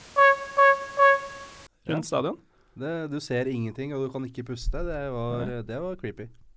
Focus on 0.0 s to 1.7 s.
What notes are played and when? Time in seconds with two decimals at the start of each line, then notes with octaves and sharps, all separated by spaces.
0.17 C#5
0.58 C#5
0.98 C#5